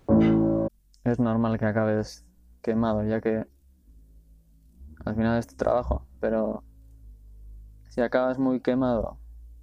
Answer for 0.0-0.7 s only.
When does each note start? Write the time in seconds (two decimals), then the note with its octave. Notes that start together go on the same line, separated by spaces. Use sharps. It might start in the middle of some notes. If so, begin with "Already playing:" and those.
0.09 A1 A2 E3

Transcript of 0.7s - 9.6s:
es normal que acabes quemado, ya que al final es tu trabajo, pero si acabas muy quemado